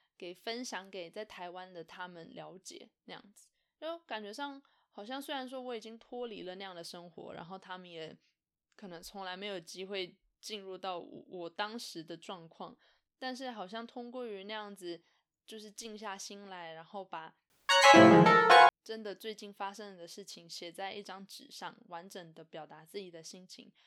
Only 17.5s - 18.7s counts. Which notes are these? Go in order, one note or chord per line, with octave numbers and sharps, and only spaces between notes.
C#5 A#5 F#6 C#7
C#5 E5 G#5 C6 B6 C#7
A2 C3 F3 E4
D#3 F3 G#3
A4 A#4
F4 F#4 B4 C5 G#5 C#6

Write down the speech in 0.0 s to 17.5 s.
给分享给在台湾的他们了解，那样子，就感觉上好像虽然说我已经脱离了那样的生活，然后他们也可能从来没有机会进入到我当时的状况，但是好像通过于那样子，就是静下心来，然后把。